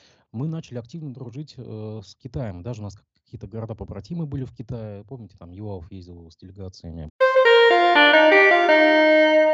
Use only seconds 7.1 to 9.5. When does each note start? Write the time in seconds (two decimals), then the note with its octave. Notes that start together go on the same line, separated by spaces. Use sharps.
7.21 C5
7.36 C5
7.45 A#4
7.70 F4
7.95 D4
8.13 D#4
8.32 G4
8.51 F4
8.69 D#4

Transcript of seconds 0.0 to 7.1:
мы начали активно дружить э, с Китаем. Даже у нас какие-то города-побратимы были в Китае. Помните, там Юаов ездил с делегациями.